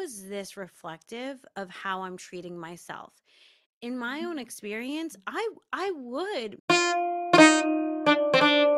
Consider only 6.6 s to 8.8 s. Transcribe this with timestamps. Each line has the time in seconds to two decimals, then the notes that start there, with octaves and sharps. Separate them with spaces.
6.70 F4
7.33 F4
7.38 D#4
8.06 D4
8.34 C4
8.41 D4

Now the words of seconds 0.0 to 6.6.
is this reflective of how I'm treating myself? In my own mm-hmm. experience i i would